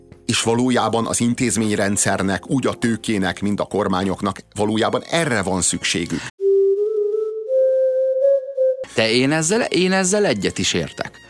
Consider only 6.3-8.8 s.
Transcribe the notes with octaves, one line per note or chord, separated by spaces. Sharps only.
G4
G#4
A4
G#4
A4
C5
C#5
C5